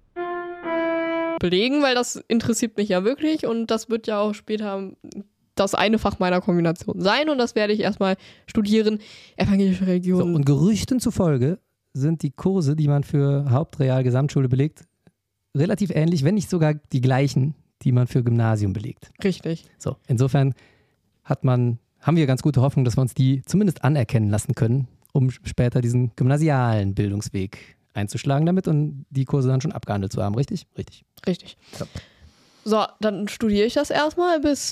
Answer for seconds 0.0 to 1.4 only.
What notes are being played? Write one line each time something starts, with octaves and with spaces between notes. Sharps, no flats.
F4
E4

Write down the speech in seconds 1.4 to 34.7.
belegen, weil das interessiert mich ja wirklich und das wird ja auch später das eine Fach meiner Kombination sein und das werde ich erstmal studieren. Evangelische So, Religion. und Gerüchten zufolge sind die Kurse, die man für Hauptreal Gesamtschule belegt, relativ ähnlich, wenn nicht sogar die gleichen, die man für Gymnasium belegt. Richtig. So, insofern hat man, haben wir ganz gute Hoffnung, dass wir uns die zumindest anerkennen lassen können, um später diesen gymnasialen Bildungsweg einzuschlagen damit und die Kurse dann schon abgehandelt zu haben, richtig? Richtig. Richtig. So. So, dann studiere ich das erstmal bis